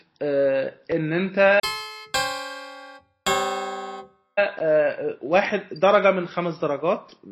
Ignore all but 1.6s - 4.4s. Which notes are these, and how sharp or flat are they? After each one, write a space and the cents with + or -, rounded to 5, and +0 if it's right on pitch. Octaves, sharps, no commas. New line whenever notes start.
A4 -35 C6 +0
C#4 +25 C5 +10 G5 +30
G3 +0 C4 -45 C#5 -35